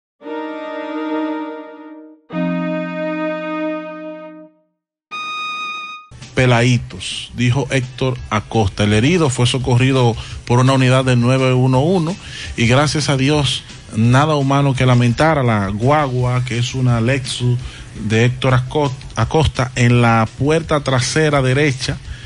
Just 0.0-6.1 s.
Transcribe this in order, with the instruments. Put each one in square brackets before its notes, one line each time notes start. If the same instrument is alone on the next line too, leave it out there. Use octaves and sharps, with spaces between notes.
[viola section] D4 D#4 A#4
[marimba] F3 C4 [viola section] D#4
[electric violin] D#6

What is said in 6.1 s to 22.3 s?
peladitos, dijo Héctor Acosta. El herido fue socorrido por una unidad del 911 y gracias a Dios nada humano que lamentara la guagua, que es una Lexus de Héctor Aco- Acosta, en la puerta trasera derecha